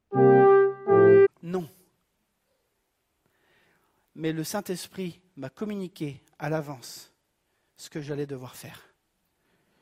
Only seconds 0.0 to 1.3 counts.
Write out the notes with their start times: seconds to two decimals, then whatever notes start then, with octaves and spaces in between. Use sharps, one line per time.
0.13 C3 G3 A#3 G4
0.87 A2 F3 A3 G4